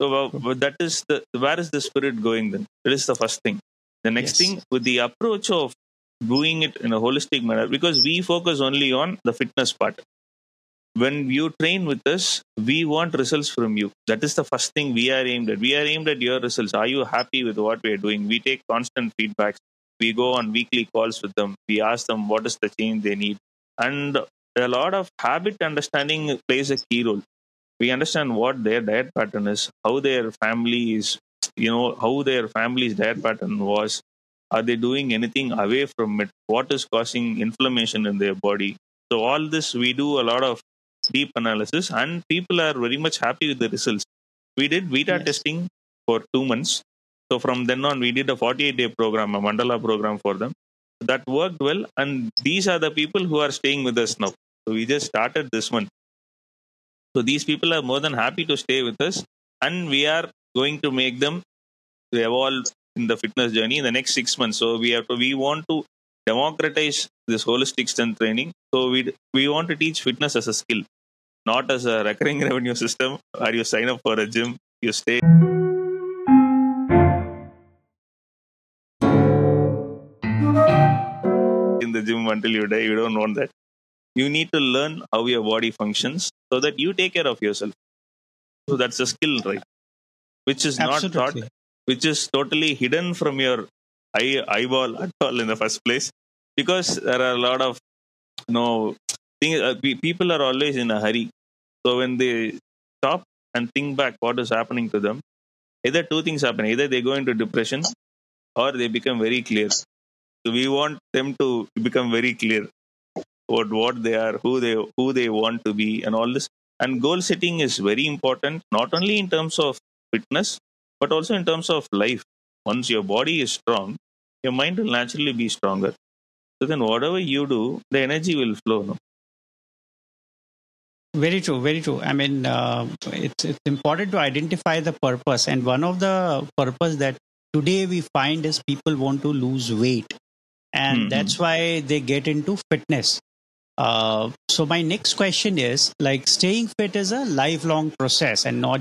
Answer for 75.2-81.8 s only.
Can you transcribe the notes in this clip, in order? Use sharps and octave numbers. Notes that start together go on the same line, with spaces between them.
E3
F#4
C4 G#5
F2 D3 F3 A3 D4 F4
D2 G#2 D3 C#4 E4
A2
D4
D#5
A#2 D3 F3 G5
G3 A#3 F#4 C5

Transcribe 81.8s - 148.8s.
in the gym until you die. You don't want that. You need to learn how your body functions so that you take care of yourself. So that's a skill, right? Which is not taught, which is totally hidden from your eye, eyeball at all in the first place, because there are a lot of you know things. Uh, people are always in a hurry. So when they stop and think back what is happening to them, either two things happen: either they go into depression or they become very clear. So we want them to become very clear about what they are, who they who they want to be, and all this. And goal setting is very important, not only in terms of fitness, but also in terms of life. Once your body is strong, your mind will naturally be stronger. So then, whatever you do, the energy will flow. No? Very true, very true. I mean, uh, it's it's important to identify the purpose, and one of the purpose that today we find is people want to lose weight, and Mhm. that's why they get into fitness. Uh, so my next question is like staying fit is a lifelong process and not